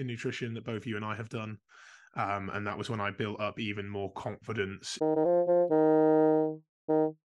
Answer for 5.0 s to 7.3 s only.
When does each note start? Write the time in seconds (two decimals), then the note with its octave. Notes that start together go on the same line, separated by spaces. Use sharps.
5.01 D#3
5.16 D#3
5.25 F3
5.47 F3
5.71 D#3
6.89 D#3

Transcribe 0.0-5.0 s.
in nutrition that both you and I have done. Um, and that was when I built up even more confidence